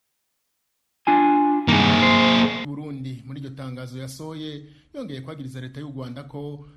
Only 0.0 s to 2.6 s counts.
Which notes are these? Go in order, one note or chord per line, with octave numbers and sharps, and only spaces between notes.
D4 F4 G#5
G2 C3 D#3 A#3 G#4
C5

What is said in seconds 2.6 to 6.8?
Burundi muri iryo tangazo yasohoye yongeye kwagiriza leta y'u Rwanda ko